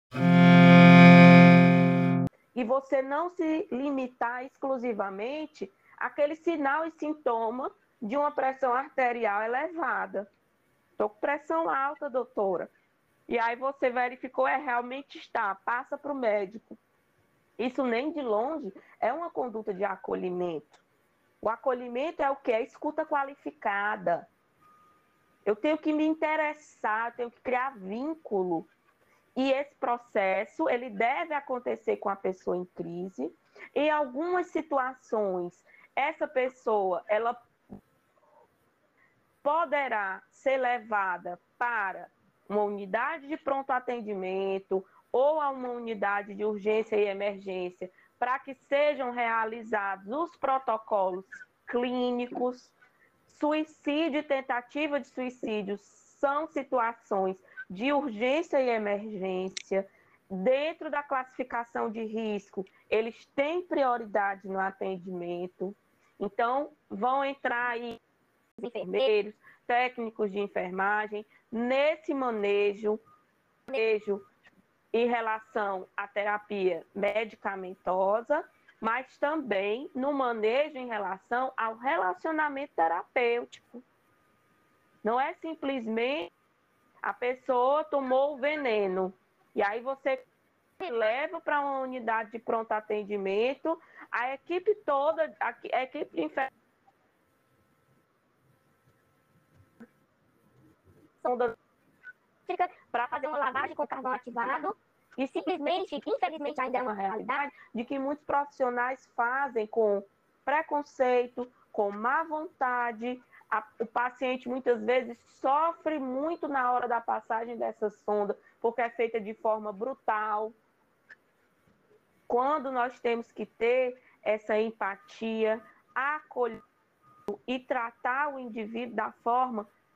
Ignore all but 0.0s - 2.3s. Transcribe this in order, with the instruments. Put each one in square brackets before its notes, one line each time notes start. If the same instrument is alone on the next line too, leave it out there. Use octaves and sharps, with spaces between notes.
[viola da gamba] C3 F3